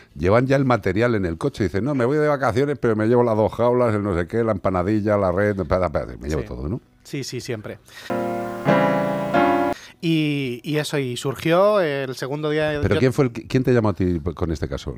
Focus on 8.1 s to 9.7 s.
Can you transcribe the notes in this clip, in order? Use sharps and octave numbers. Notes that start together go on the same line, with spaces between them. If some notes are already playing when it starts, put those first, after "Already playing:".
Already playing: A#2 G3 C4 F4
C#3 E3 G3 C4
G2 G3 C#4 F4